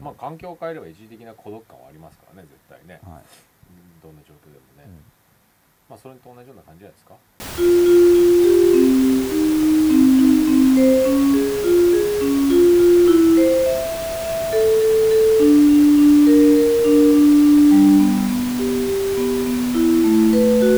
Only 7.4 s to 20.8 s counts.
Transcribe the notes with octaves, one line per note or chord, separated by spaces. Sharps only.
F4
F4
F4
G4
C4
G4
D#4
D#4
C4
D#4
C4
C5
C#4
G#4
F4
G#4
C#4
F4
F4
E4
C5
E5
E5
E5
A4
A4
A4
D4
D4
D4
A#4
A#4
D4
D4
D4
G3
B3
B3
G4
G4
B3
B3
E4
A3
B4
F#4